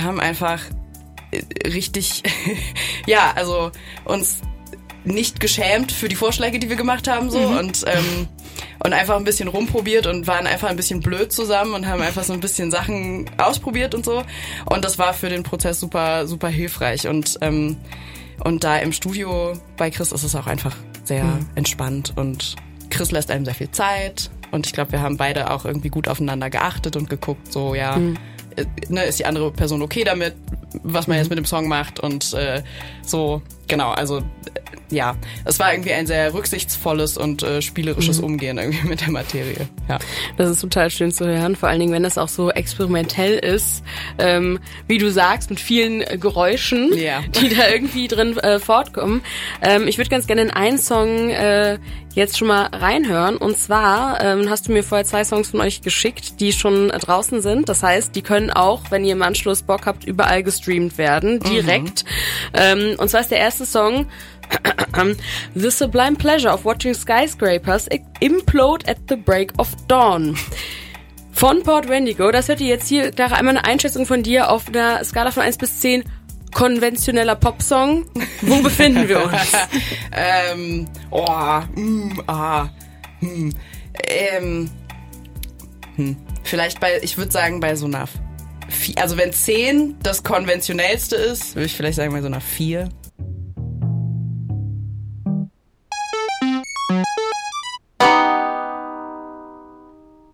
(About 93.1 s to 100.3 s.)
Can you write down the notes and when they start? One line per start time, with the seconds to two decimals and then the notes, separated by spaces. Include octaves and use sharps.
93.19 E1 F#2
93.57 D#2 A#2
93.81 C2 A#2 E3
94.49 C#2 G#2
95.26 D#3 G3
95.92 G#5
96.13 A4
96.28 G5
96.42 C4
96.64 C#7
96.76 C#6
96.89 F#3
97.04 G#5
97.17 A4
97.32 G#5
97.52 D6
97.63 B5
98.00 B3 D#4 G4 F#5